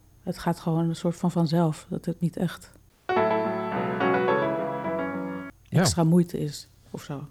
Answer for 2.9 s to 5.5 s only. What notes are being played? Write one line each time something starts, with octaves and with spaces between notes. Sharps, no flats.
F#4
A2 F#3 E4 A4
E4 A4
A2 F#3
C#2 B2 F#3
C#2 B2 F#3 C#4 F#4
F#4 B4
C#2 C#3 E3 A4 C#5
E4
C#2 C#3 E3
F#2 E3 E4
C#4
F#2 E3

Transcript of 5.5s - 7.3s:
Ja. extra moeite is of zo.